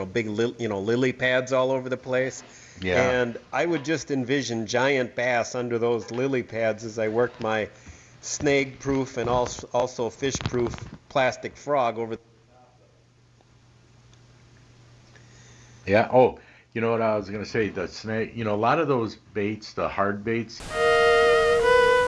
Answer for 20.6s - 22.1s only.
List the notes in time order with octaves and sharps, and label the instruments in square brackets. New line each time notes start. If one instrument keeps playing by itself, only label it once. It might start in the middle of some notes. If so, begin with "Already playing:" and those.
[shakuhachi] A#4 [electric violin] D#5 F5
[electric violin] B4